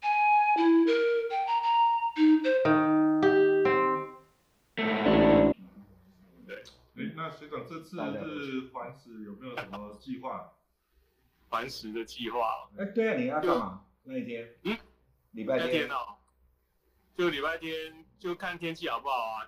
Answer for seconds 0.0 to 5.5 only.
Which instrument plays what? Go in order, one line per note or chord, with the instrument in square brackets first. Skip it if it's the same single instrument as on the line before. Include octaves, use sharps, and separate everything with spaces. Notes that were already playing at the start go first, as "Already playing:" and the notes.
[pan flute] G#5
E4
A#4
G5
A#5
A#5
D#4
C5
[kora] D#3
G4
C4
[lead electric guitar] G#2 A3
[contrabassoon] A1 [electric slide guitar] D4